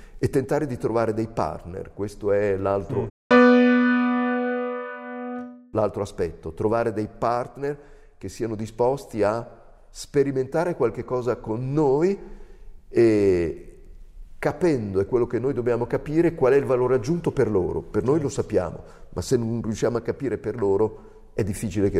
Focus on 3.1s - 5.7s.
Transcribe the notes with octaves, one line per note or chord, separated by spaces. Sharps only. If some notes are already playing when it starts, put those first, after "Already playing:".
B3 B4 D5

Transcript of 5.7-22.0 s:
l'altro aspetto, trovare dei partner che siano disposti a sperimentare qualche cosa con noi e capendo, è quello che noi dobbiamo capire, qual è il valore aggiunto per loro. Per noi lo sappiamo, ma se non riusciamo a capire per loro è difficile che